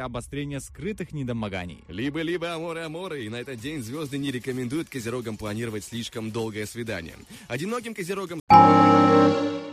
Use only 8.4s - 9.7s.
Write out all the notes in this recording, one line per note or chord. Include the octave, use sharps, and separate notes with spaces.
G#2 F3 C4 D4 A#4 C#5 G#5 B5